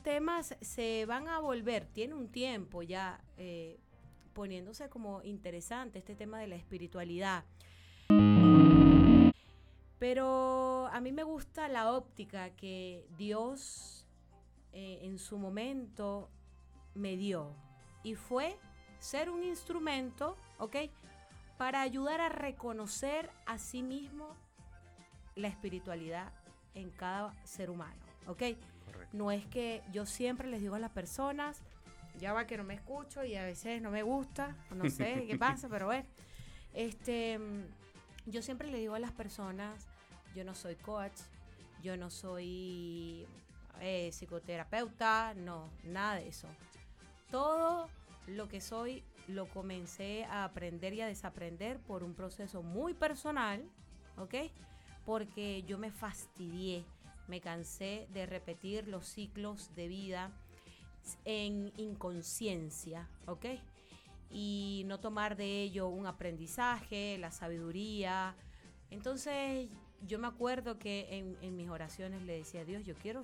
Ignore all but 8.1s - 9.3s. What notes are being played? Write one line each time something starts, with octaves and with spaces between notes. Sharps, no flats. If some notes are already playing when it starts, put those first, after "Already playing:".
Already playing: G#3 D#4
G#2
F3
D#4
D#3 C#4
F#1
F2
A#3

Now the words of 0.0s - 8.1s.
temas se van a volver, tiene un tiempo ya eh, poniéndose como interesante este tema de la espiritualidad.